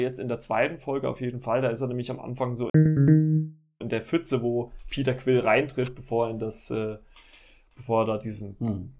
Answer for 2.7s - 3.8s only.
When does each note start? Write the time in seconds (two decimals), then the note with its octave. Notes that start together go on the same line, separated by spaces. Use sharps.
2.74 D#3
2.85 D#3
2.97 C#3
3.08 D#3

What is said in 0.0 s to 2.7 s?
jetzt in der zweiten Folge auf jeden Fall, da ist er nämlich am Anfang so